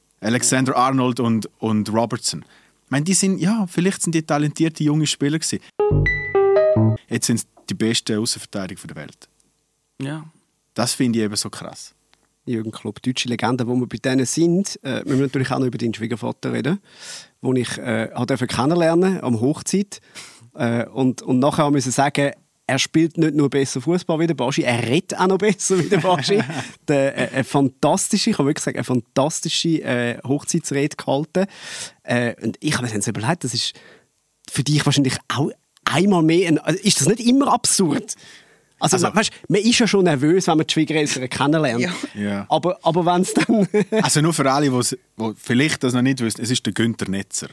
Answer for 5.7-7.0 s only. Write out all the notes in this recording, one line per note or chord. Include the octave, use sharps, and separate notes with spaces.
G#4
G1
B6
G4
D#5
A2